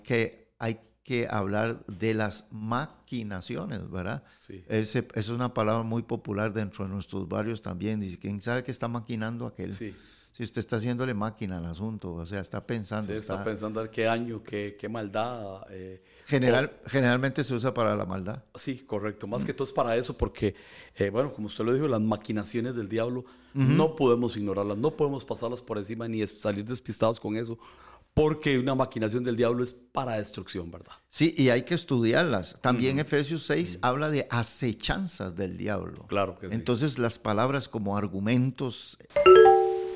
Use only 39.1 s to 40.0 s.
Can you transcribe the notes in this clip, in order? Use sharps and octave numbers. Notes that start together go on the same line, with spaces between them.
D5
F#4
A4
G5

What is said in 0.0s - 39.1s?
que, hay que hablar de las maquinaciones, ¿verdad? Sí. Ese, es una palabra muy popular dentro de nuestros barrios también. Dice, ¿quién sabe qué está maquinando aquel? Sí. Si usted está haciéndole máquina al asunto, o sea, está pensando. Sí, está, pensando qué año, qué, qué maldad. Eh, General, generalmente se usa para la maldad. Sí, correcto. Más que todo es para eso, porque, eh, bueno, como usted lo dijo, las maquinaciones del diablo no podemos ignorarlas, no podemos pasarlas por encima ni salir despistados con eso, porque una maquinación del diablo es para destrucción, ¿verdad? Sí, y hay que estudiarlas. También Efesios 6 habla de acechanzas del diablo. Claro que sí. Entonces las palabras como argumentos,